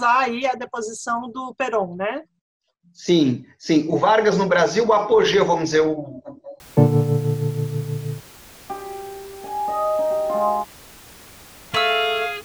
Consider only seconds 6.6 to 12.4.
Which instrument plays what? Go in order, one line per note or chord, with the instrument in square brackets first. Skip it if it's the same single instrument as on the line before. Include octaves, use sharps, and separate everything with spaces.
[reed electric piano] A#2 D3 A4
[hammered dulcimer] G4
G#5
D#5
D#4
G4
G#3 F4
[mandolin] A3 E6 [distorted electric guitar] G#4 [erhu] F5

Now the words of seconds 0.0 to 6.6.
aí a deposição do Perón, né? Sim, sim. O Vargas no Brasil, o apogeu, vamos dizer, o,